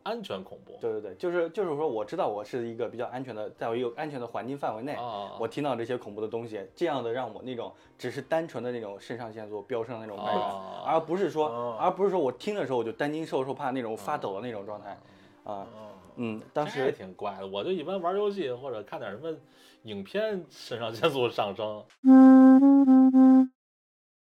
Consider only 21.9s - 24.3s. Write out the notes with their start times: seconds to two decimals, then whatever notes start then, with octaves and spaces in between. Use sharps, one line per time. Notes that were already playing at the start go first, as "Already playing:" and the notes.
22.05 C4
22.60 C#4
22.86 C4
23.12 C4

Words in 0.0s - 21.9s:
安全恐怖。对对对，就是就是说，我知道我是一个比较安全的，在我一个安全的环境范围内，啊我听到这些恐怖的东西，这样的让我那种只是单纯的那种肾上腺素飙升的那种快感，哦而不是说，哦而不是说我听的时候我就担惊受受怕那种发抖的那种状态，啊、嗯，当时也挺怪的，我就一般玩游戏或者看点什么影片，肾上腺素上升。